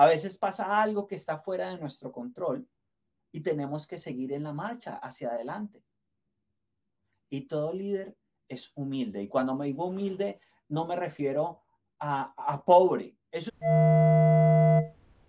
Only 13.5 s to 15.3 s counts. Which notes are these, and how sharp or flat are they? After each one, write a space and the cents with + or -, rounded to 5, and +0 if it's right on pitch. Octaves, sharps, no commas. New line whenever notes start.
D#3 +0 E5 +30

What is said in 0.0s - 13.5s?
veces pasa algo que está fuera de nuestro control y tenemos que seguir en la marcha hacia adelante. Y todo líder es humilde. Y cuando me digo humilde, no me refiero a, a pobre. Eso